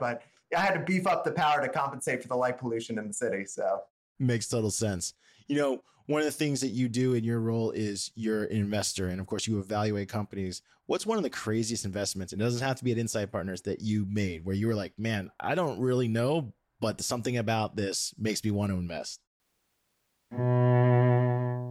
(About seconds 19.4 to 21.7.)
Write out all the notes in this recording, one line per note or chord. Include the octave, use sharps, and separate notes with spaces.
B2